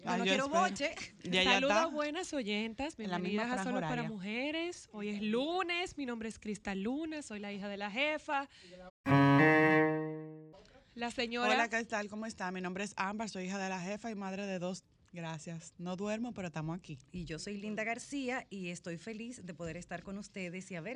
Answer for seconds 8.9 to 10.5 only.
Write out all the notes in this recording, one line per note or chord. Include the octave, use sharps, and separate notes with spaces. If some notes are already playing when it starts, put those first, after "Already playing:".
C#3
D#3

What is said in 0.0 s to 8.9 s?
Yo Ah, no yo quiero espero. boche. Ya, ya Saludos está. buenas oyentas, la bienvenidas a Solo para. Mujeres. Hoy es lunes, mi nombre es Cristal Luna, soy la hija de la jefa.